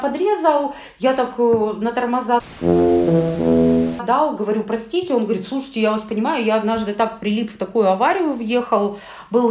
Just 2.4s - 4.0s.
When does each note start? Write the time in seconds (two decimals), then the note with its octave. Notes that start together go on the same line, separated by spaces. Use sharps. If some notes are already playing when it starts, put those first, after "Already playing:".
2.62 F2
3.07 E3
3.39 E2